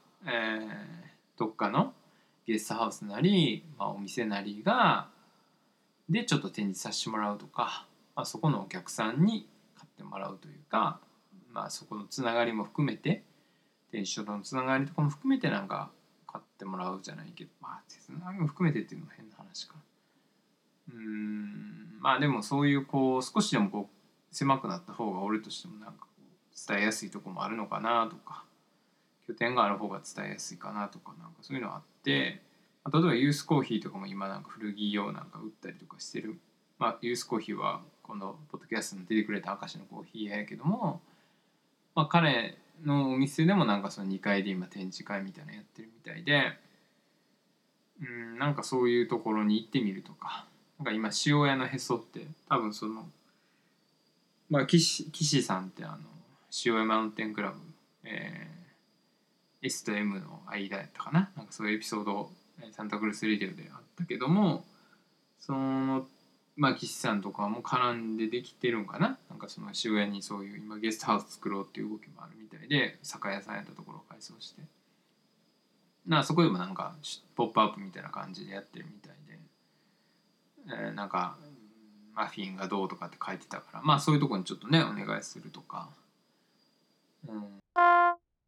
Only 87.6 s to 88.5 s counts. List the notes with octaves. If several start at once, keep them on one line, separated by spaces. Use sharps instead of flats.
F4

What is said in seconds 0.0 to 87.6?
えー、どっかのゲストハウスなり、まあ、お店なりがでちょっと展示させてもらうとか、まあ、そこのお客さんに買ってもらうというか、まあ、そこのつながりも含めてで一緒とのつながりとかも含めてなんか買ってもらうじゃないけどまあつながりも含めてっていうのも変な話か。うんまあでもそういうこう少しでもこう狭くなった方が俺としてもなんか伝えやすいとこもあるのかなとか拠点がある方が伝えやすいかなとかなんかそういうのあって例えばユースコーヒーとかも今なんか古着用なんか売ったりとかしてる。まあユースコーヒーはこのポッドキャストに出てくれた明石のコーヒーやけども まあ彼のお店でもなんかその2階で今展示会みたいなのやってるみたいで うんなんかそういうところに行ってみるとか。なんか今塩屋のへそって多分そのまあ岸岸さんってあの塩屋マウンテンクラブ、えー、S と M の間やったかな。なんかそういうエピソードサンタクルスレディオであったけどもそのまあ岸さんとかも絡んでできてるんかな。なんかその渋谷にそういう今ゲストハウス作ろうっていう動きもあるみたいで酒屋さんやったところを改装して。なそこでもなんかポップアップみたいな感じでやってるみたいで、えー、なんかマフィンがどうとかって書いてたから。まあそういうとこにちょっとねお願いするとか。うん